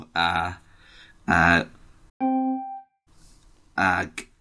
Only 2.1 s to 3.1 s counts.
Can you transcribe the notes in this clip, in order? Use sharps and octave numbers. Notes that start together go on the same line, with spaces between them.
C4 G5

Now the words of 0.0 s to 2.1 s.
a, a